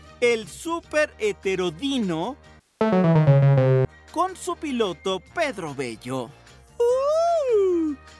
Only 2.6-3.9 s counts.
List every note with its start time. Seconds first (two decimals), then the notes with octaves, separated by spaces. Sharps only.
2.81 A3
2.92 F#3
3.04 E3
3.15 D#3
3.27 C#3
3.42 C#3
3.57 C3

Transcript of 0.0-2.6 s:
el Super Heterodino